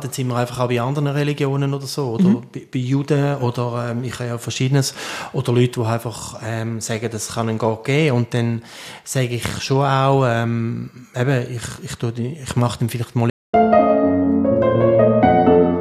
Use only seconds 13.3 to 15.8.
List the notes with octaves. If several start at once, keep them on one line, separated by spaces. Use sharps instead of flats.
A3 F5
D#5
C#4
F#2
A3
C#5
A#2
C5
A#2
C#5
A3 D#5
F2 F#5
F2 A4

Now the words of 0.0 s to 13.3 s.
Dann sind wir einfach auch bei anderen Religionen oder so. Oder mhm. bei, bei, Juden oder ähm, ich habe ja verschiedenes. Oder Leute, die einfach ähm, sagen, das kann einen Gott geben. Und dann sage ich schon auch, ähm, eben, ich, ich, tue die, ich mache dann vielleicht mal